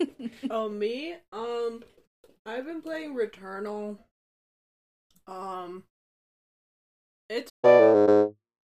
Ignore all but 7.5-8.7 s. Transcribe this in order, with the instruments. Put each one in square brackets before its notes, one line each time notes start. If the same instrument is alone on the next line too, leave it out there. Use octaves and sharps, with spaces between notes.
[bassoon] B2 [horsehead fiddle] D5
[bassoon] A2
G#2
G#2